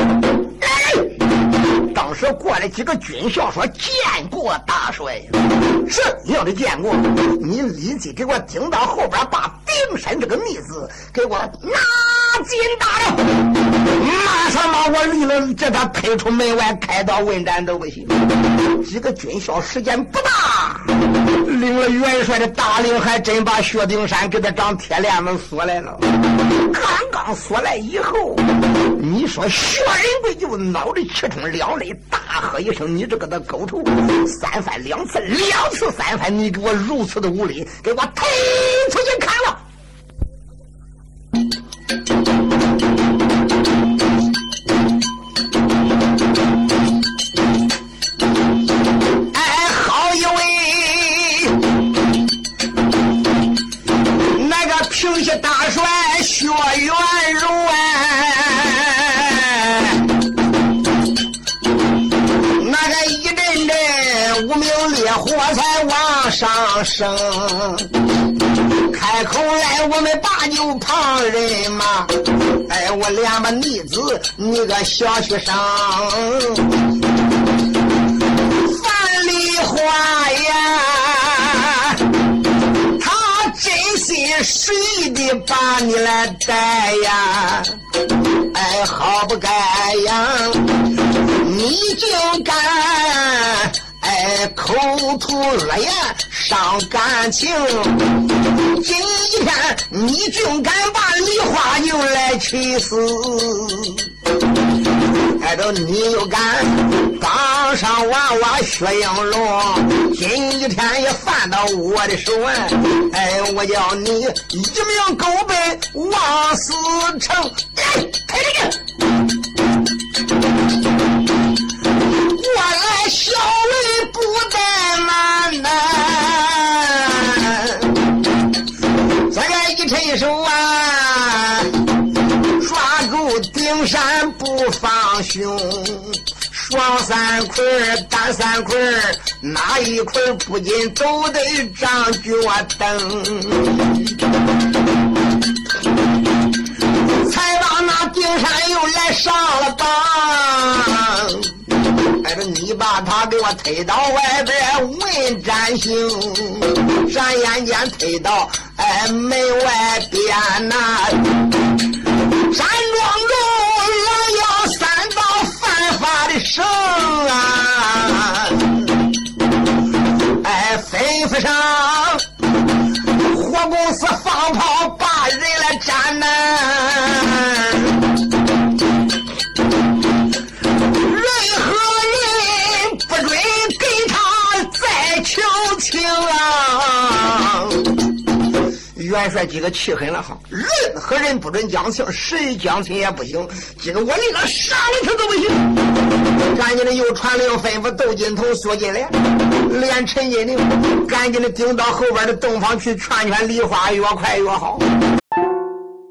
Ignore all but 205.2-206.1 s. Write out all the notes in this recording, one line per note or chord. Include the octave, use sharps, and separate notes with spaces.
A5
F4
F#4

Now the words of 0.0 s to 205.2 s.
来，当时过来几个军校说见过大帅，是你要得见过，你立即给我顶到后边，把丁山这个逆子给我拿紧打了，马上把我立了，叫他推出门外，开刀问斩都不行。几个军校时间不大，领了元帅的大令，还真把薛丁山给他长铁链子锁来了。刚刚锁来以后，你说薛仁贵就脑袋气冲两泪，大喝一声：“你这个的狗头！三番两次，两次三番，你给我如此的无礼，给我推出去砍了！”上升，开口来我们把牛旁人嘛，哎，我连把逆子你个小学生。范丽花呀，他真心实意的把你来待呀，哎，好不该呀，你竟敢哎口吐恶言伤感情，今天你竟敢把梨花又来气死！挨着你又敢当上娃娃薛应龙，今天也犯到我的手哎！哎，我叫你一命狗奔枉死城！哎，开这个！我来小尉不怠慢呐，这个一伸手啊！抓住顶山不放胸，双三捆单三捆哪一捆不仅都得张脚蹬。才把那丁山又来上了当，哎，这你把他给我推到外边问斩刑，转眼间推到哎门外边呐，山庄中狼要三道犯法的绳啊，哎，吩咐上火公司放炮把人来斩呐。任何人不准给他再求情啊！元帅几个气狠了，哈！任何人不准讲情，谁讲情也不行。今个我宁可杀了他都不行。赶紧的又传令吩咐窦金童、薛金莲，连陈金玲，赶紧的顶到后边的洞房去劝劝梨花，越快越好。